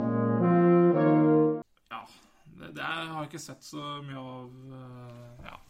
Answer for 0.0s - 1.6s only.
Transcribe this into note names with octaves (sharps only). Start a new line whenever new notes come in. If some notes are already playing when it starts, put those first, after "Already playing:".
Already playing: A#2 G#3 C#4
F3 C4 F4
D#3 A#3 F4 C#5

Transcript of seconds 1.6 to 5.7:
ja det, det er, har jeg ikke sett så mye av uh, Ja.